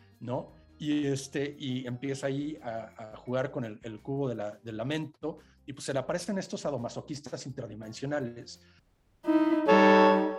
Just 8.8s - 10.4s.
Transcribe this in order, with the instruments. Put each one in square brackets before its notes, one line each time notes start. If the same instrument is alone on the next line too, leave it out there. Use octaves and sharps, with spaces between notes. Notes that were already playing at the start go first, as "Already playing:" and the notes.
[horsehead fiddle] D#4 E4
[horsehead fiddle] G3 D#4 [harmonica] A4 C#5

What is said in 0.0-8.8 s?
¿no? Y, este, y empieza ahí a, jugar con el, cubo del lamento y pues se le aparecen estos adomasoquistas interdimensionales,